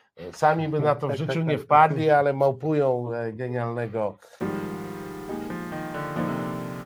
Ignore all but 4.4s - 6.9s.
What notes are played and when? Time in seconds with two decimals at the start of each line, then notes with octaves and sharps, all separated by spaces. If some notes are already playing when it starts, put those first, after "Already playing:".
4.41 G#2 D#3 F3 G3
5.29 A#2 G#3 D#4 G4
5.50 F3
5.72 D#3
5.94 D3
6.16 A#2 D3 F3 A#3 D#4
6.28 C3
6.39 D3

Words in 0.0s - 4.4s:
Sami by na to w życiu nie wpadli, ale małpują e, genialnego